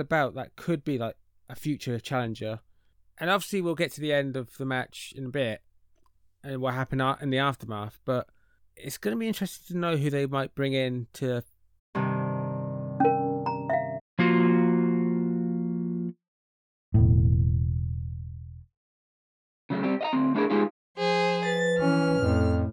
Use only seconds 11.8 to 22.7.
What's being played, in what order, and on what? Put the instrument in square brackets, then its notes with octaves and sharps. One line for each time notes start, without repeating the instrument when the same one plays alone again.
[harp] G2 C3 D#3
[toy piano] C#4 A#4
A#5
E5 F5
[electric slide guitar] F3 A#3 F4 F#4
[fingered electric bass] E1 A2
[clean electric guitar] C#3 F#3 A3
G3 C4 G4
D#5 F5 A#5
D2 C4
A3 D4 E4 G#4 A#4
G#3 D#4 F4 G4 G#4
[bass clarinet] F3 [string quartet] G#4 C5
[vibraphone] B4 [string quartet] A6
[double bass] E3 C#4 [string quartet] F6
[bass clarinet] F2 [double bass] A2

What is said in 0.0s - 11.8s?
about that could be like a future challenger, and obviously we'll get to the end of the match in a bit and what happened in the aftermath. But it's going to be interesting to know who they might bring in to